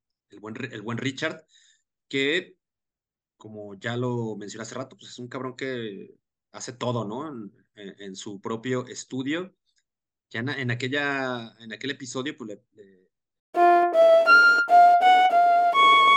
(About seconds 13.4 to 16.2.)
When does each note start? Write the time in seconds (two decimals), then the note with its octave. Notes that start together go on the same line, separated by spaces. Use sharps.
13.56 F4
13.95 E5
14.28 F6
14.70 F5
15.03 F#5
15.32 F5
15.75 C#6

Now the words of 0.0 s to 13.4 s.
el, buen, el buen Richard, que como ya lo mencioné hace rato, pues es un cabrón que hace todo, ¿no? En, en, su propio estudio. Ya en, aquella, en aquel episodio, pues le